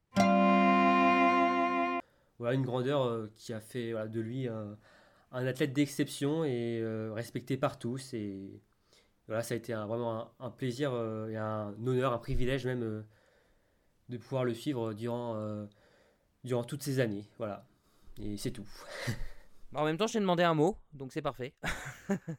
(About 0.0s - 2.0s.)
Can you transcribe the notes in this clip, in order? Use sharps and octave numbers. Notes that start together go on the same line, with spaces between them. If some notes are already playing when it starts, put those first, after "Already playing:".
G3 C4 F4 F5